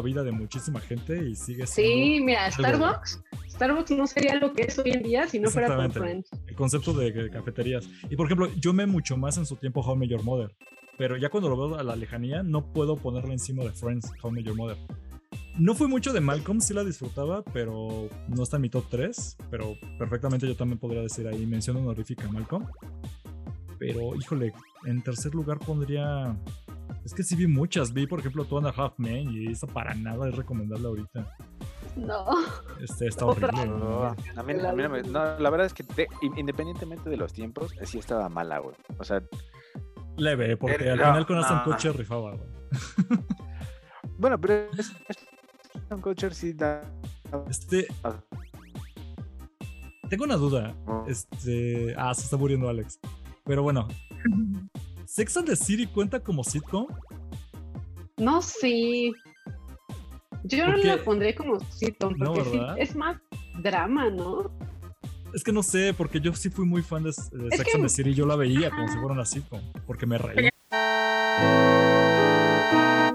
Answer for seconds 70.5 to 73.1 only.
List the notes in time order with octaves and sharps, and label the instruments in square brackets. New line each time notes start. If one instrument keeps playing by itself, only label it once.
[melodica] A3 G5 A#5
[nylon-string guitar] A2 E3 [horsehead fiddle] C4 C#5
[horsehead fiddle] D4 G#4
[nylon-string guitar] B2 [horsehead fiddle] D#4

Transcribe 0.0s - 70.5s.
vida de muchísima gente y sigue siendo Sí, mira, Starbucks. Starbucks no sería lo que es hoy en día si no fuera por. Friends. el concepto de, cafeterías. Y por ejemplo, yo me mucho más en su tiempo Met Your Mother, pero ya cuando lo veo a la lejanía, no puedo ponerla encima de Friends, Met Your Mother. No fui mucho de Malcolm, sí la disfrutaba, pero no está en mi top 3. Pero perfectamente yo también podría decir ahí mención honorífica a Malcolm. Pero híjole, en tercer lugar pondría. Es que sí vi muchas. Vi, por ejemplo, Two and a Half Men y esa para nada es recomendable ahorita. No. Este está horrible. No, a mí, a mí no me- no, la verdad es que de- in- independientemente de los tiempos, eh, sí estaba mala, güey. O sea, Leve, porque Eh, al no, final con Aston no. Kutcher rifaba. güey. bueno, pero es, Ashton Kutcher sí da... Este, ah, tengo una duda. Este, ah, se está muriendo Alex. Pero bueno, Sex and the City cuenta como sitcom. No, sí. Yo no la pondré como sitcom, No, porque sí, ¿verdad? es más drama, ¿no? Es que no sé, porque yo sí fui muy fan de, de Sex que- and the City. Yo la veía como si fuera una sitcom. Porque me reía